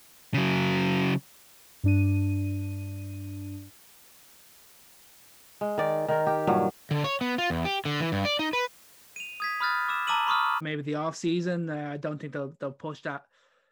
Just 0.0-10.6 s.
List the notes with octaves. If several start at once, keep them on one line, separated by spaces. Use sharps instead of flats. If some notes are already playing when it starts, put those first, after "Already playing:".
C#3 F#3
G2 D4 D#7
G#3
D#3 D5
D#3 A#4
G4
G2 A#2 F#3
D3
C#5
B3
F4
E2
G4
D3
E3
G2
D5
D#4
B4
D#7 F7
D#6 G#6 B6
B5 D#6 F6 F#6 A6
D6 E6 E7
A5 A#5 D6 E6 D#7 F#7
B5 C#6 D#6 F6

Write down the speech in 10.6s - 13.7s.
maybe the off season. Uh, I don't think they'll they'll push that